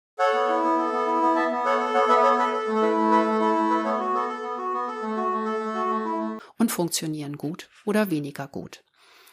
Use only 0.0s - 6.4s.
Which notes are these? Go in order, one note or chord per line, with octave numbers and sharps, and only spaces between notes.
A4 C#5 F#5
B3
E4
B3
A4
B3
E4
B3
B3 E5 A5
B3
A4 C#5 F#5
A4
B3 C#5 F#5
B3 B4 E5
A4 C#5
A4 B4
A4
A3
A4
E4 B4
A3
A4 B4
A3
E4 A4
A3
A4 B4
B3 A4 C#5
F#4
B3 A4
A4
B3
F#4
B3
A4
A3
F#4
A3
A4
A3
F#4
A3
E4
A3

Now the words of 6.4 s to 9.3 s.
und funktionieren gut oder weniger gut.